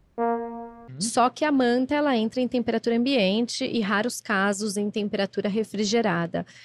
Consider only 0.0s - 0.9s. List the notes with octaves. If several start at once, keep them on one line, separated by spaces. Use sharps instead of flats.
A#3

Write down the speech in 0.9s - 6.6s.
só que a manta ela entra em temperatura ambiente e raros casos em temperatura refrigerada.